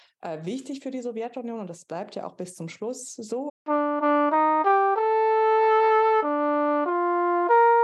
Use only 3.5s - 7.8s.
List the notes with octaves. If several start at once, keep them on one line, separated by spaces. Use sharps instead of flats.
D4
D4
D#4
G4
A4
D4
F4
A#4